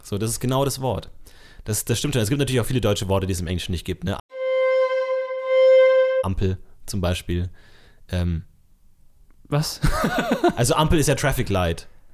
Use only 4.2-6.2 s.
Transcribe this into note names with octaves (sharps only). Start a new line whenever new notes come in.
C5
C5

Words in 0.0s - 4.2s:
So, das ist genau das Wort. Das, das stimmt schon. Es gibt natürlich auch viele deutsche Worte, die es im Englischen nicht gibt, ne?